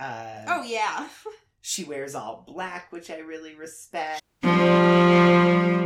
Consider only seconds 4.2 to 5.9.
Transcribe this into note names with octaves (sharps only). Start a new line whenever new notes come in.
F3 G3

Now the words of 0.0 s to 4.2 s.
Uh, oh yeah. she wears all black, which I really respect.